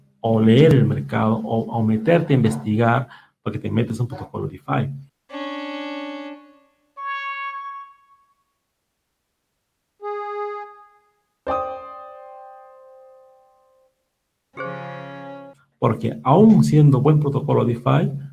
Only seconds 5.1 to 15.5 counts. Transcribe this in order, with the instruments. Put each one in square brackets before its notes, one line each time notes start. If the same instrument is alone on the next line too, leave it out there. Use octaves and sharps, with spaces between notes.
[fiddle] C#4 D4
[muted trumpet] C#5 [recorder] C#6
[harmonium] G#4
[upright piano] C5 D5 G5 D#6
[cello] C#3 F3 [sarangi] C#4 [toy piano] G4 G#4 C5